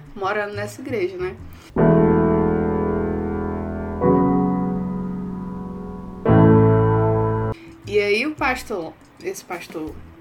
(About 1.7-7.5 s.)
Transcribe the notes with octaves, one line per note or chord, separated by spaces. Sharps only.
E1 E2 E3 A3
C#3 F#3 B3 F#4 B4
A1 A2 E3 A3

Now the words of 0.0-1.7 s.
morando nessa igreja, né?